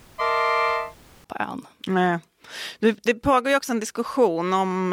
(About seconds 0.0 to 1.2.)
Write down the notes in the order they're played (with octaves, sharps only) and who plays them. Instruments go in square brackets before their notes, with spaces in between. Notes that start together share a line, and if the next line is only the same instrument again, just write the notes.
[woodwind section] A#4 D#5 E5 A5 C6 D6